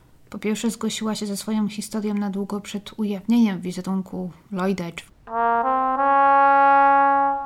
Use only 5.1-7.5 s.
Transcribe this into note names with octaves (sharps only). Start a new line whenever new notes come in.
A#3
C4
C#4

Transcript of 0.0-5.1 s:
Po pierwsze, zgłosiła się ze swoją historią na długo przed ujawnieniem wizerunku Lloyda czy w